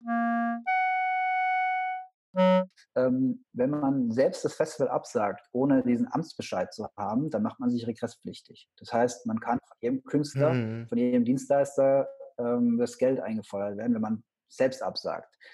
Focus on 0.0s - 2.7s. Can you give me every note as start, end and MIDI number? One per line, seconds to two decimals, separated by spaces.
0.03 0.56 58
0.67 2.02 78
2.37 2.58 54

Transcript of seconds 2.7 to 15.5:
ähm, wenn man selbst das Festival absagt, ohne diesen Amtsbescheid zu haben, dann macht man sich regresspflichtig. Das heißt, man kann von jedem Künstler, mhm. von jedem Dienstleister ähm, das Geld eingefordert werden, wenn man selbst absagt.